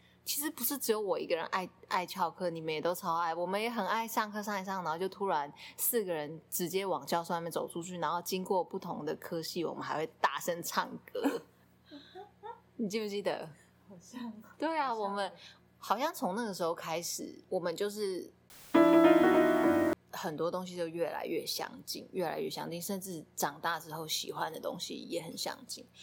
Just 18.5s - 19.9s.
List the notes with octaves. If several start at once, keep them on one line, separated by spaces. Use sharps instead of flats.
F3 D4 E4
E4
D#4 F4
E2 F#4
D#4 F4
F#1 D4 E4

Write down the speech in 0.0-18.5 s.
其实不是只有我一个人爱爱翘课，你们也都超爱，我们也很爱上课上一上，然后就突然四个人直接往教室外面走出去，然后经过不同的科系，我们还会大声唱歌。你记不记得？好像。对啊，我们好像从那个时候开始，我们就是。